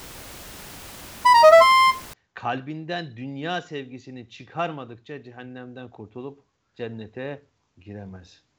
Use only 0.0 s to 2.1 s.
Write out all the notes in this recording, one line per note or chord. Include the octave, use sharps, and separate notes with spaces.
B5
A#5
D#5
E5
C6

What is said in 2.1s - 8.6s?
kalbinden dünya sevgisini çıkarmadıkça cehennemden kurtulup cennete giremez.